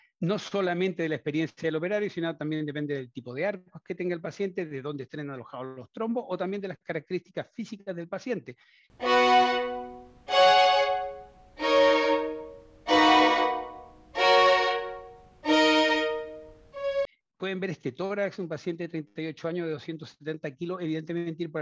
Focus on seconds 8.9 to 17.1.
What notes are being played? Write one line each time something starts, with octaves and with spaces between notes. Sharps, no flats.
B3 F#4 B4 F#5
G#4 C#5 F#5
D#4 A#4 C#5
A#3 D#4 F#4 B4 F#5
F#4 A#4 C#5
D#4 A#4 D#5
C#5